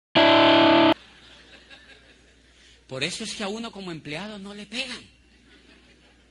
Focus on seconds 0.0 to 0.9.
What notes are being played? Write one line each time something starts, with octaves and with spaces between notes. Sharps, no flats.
D4 E4